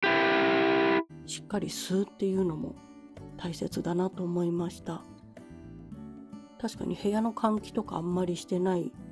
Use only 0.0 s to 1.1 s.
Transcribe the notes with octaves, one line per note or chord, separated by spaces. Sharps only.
E4 G4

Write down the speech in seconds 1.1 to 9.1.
しっかり吸うっていうのも大切だなと思いました。確かに部屋の換気とかあんまりしてない